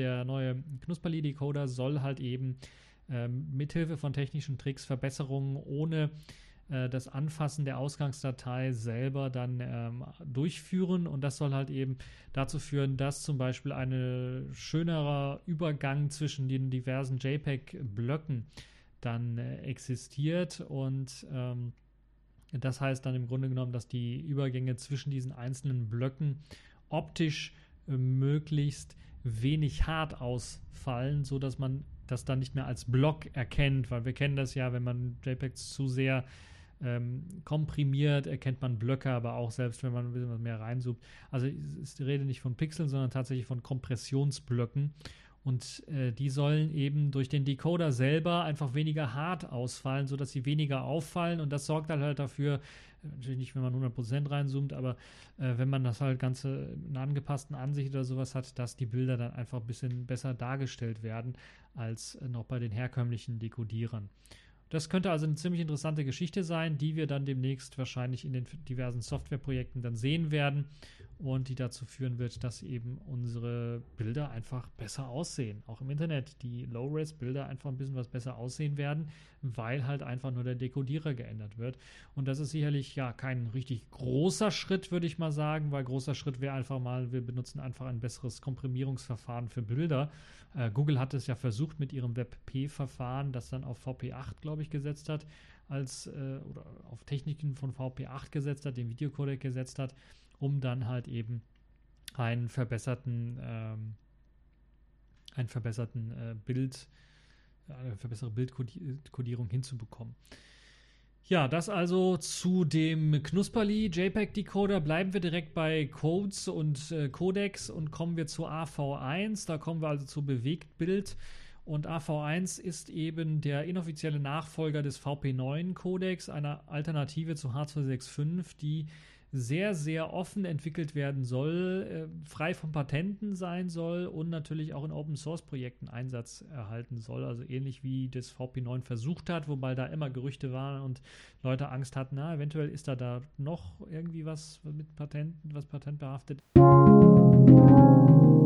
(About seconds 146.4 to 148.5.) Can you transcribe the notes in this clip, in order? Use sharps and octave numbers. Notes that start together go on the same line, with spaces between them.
C#3 C#4 F4
C#3
G#3
F3
C3
C3
C3 C4 D#4
C#4
C3
C#4
D#3 C4
D#3
D#3
A#3